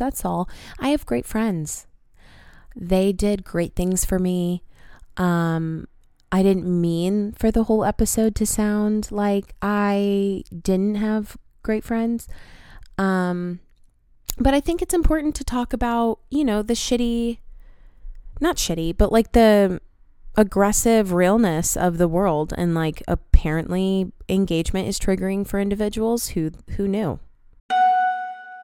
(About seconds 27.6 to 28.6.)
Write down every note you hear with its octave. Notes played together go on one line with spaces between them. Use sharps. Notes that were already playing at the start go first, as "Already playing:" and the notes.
F#5